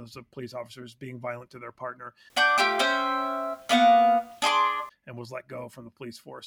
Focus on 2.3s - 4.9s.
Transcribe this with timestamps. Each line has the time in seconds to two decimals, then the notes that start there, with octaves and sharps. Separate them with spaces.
2.36 D4 F#5 D6 G6
2.58 A3 F4 G4 D6
2.79 C#4 C5 E5 G5
3.69 A#3 B3 F5 F#5
4.42 D4 G#4 C6 D6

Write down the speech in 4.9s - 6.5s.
and was let go from the police force.